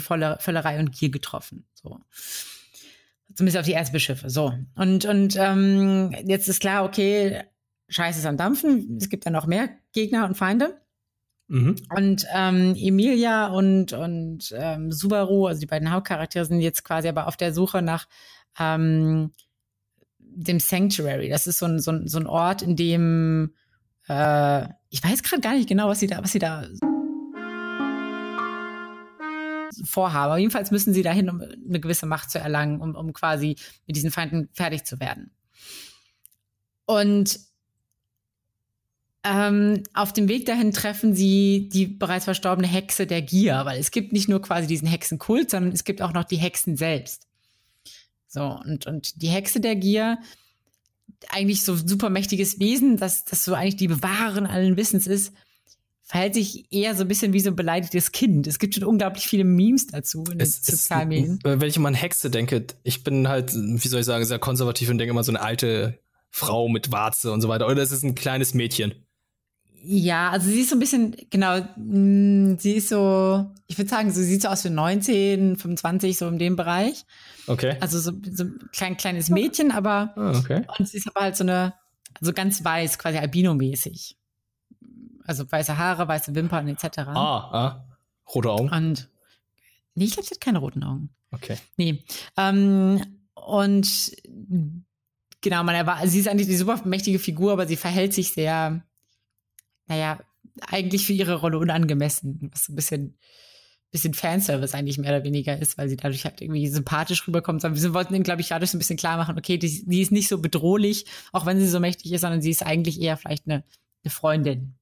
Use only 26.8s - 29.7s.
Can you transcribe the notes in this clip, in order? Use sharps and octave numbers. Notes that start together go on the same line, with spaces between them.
C4 C#4 D#4
G#3 A3 F4
C#4 D6
C#6 D6 F6
D#4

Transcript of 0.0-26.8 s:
Völlerei und Gier getroffen. So. Zumindest auf die Erzbischöfe. So. Und, und ähm, jetzt ist klar, okay, Scheiße ist am Dampfen. Es gibt ja noch mehr Gegner und Feinde. mhm. Und ähm, Emilia und, und ähm, Subaru, also die beiden Hauptcharaktere, sind jetzt quasi aber auf der Suche nach ähm, dem Sanctuary. Das ist so ein, so ein, so ein Ort, in dem äh, ich weiß gerade gar nicht genau, was sie da, was sie da